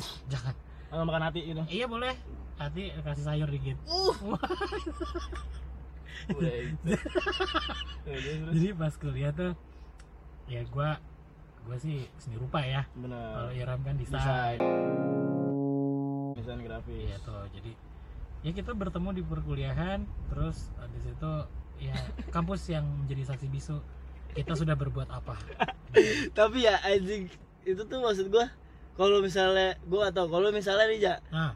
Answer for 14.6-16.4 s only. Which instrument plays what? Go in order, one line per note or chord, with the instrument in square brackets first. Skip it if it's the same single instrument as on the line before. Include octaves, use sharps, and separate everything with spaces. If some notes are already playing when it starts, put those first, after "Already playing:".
Already playing: [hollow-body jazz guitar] A#2 F3 G#3 C4
[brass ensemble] C#3